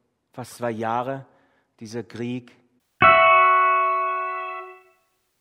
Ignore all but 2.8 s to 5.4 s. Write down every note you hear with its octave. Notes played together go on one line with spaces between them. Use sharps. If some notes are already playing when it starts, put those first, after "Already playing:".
F#4 E5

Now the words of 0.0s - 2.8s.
fast zwei Jahre, dieser Krieg.